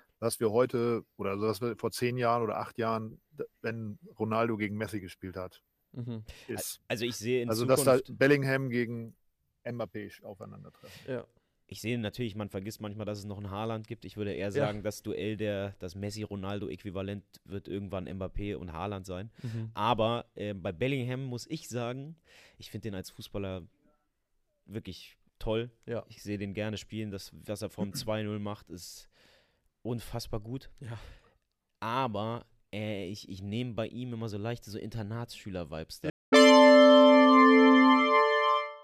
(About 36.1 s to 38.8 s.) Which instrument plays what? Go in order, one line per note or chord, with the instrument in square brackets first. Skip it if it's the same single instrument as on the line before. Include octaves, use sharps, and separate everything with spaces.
[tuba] C4 [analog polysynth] A4 D5 C6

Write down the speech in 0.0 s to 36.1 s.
was wir heute oder also was wir vor zehn Jahren oder acht Jahren, wenn Ronaldo gegen Messi gespielt hat, Mhm. ist. Also ich sehe in Also dass da Zukunft. Bellingham gegen Mbappé aufeinandertreffen. Ja. Ich sehe natürlich, man vergisst manchmal, dass es noch ein Haaland gibt. Ich würde eher sagen, das Duell der, das Messi-Ronaldo-Äquivalent wird irgendwann Mbappé und Haaland sein. Mhm. Aber äh, bei Bellingham muss ich sagen, ich finde den als Fußballer wirklich toll. Ja. Ich sehe den gerne spielen. Das, was er vom 2-0 macht, ist unfassbar gut. Ja. Aber äh, ich, ich nehme bei ihm immer so leichte so Internatsschüler-Vibes da.